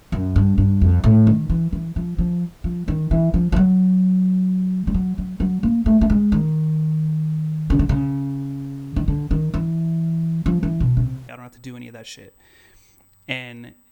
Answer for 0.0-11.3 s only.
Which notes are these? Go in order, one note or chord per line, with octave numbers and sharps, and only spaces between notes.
F#2
G2
G2
F2
A2
D#3
E3
E3
F3
F3
F3
D#3
E3
F3
F3
F#3
G3
F#3
F#3
F#3
A#3
A3
A3
G#3
D#3
C#3
D3
C#3
D#3
D3
D#3
E3
F3
E3
B2
C3